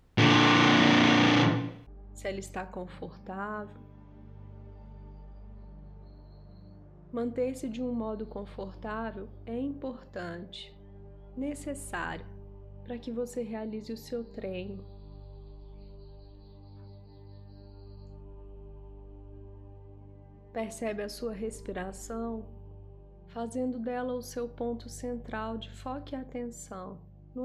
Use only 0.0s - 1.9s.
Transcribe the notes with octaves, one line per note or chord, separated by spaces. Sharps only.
A#2 D3